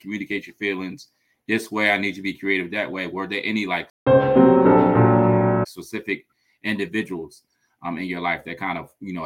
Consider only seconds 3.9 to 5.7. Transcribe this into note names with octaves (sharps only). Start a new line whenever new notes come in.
C#2 C5
C3 F#3 C4
A#1 A4
A#2 F#3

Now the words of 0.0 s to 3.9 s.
communicate your feelings this way. I need you to be creative that way. Were there any like